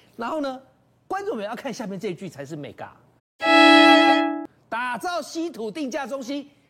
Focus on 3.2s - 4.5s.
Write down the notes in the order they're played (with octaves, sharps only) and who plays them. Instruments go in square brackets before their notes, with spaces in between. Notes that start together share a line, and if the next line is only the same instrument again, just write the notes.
[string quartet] D4 E4 E5 G#5